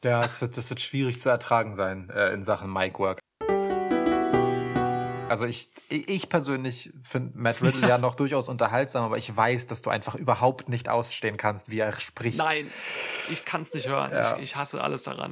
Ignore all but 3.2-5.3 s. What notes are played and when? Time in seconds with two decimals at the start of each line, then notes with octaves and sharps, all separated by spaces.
3.41 A4
3.49 G3 G4
3.70 F#4
3.91 B3 E4
4.06 E4
4.12 F#4
4.33 B2 G4
4.75 B2 F#4